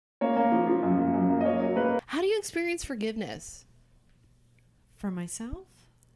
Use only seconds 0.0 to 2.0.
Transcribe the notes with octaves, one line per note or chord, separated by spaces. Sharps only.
A#3 C#5
A#3
F3
F3
F#2
A#3
F#2
A#3
D#5
A#3 C#5
F#3
A#3 B4